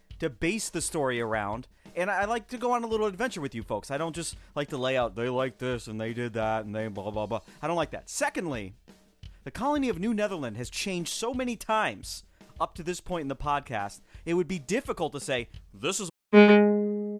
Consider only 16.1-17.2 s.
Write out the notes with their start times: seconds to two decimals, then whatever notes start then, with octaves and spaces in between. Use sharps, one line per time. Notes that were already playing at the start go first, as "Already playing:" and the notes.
16.34 G#3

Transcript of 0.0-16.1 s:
to base the story around. And I like to go on a little adventure with you folks. I don't just like to lay out, they like this and they did that and they blah, blah, blah. I don't like that. Secondly, the colony of New Netherland has changed so many times up to this point in the podcast, it would be difficult to say, this is